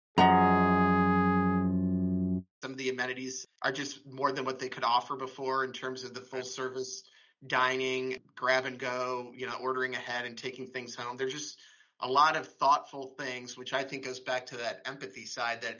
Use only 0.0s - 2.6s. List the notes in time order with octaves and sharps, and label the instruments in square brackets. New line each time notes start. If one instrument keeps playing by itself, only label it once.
[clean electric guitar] F#2 F3 [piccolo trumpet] G#4 [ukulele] D#5 F#5 A#5